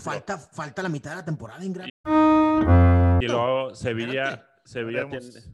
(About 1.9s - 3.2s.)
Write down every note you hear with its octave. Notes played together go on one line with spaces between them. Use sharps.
D#4
F2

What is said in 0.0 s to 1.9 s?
falta, falta la mitad de la temporada, ingrato.